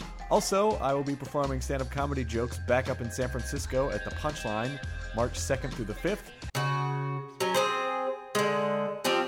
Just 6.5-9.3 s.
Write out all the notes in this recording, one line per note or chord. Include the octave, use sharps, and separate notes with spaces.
C#3 F#4
F#3 C#4
C4 G#4 C5
D3 G#3
F3 C4 F4 G4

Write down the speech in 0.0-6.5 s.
Also, I will be performing stand up comedy jokes back up in San Francisco at the Punchline March 2nd through the 5th.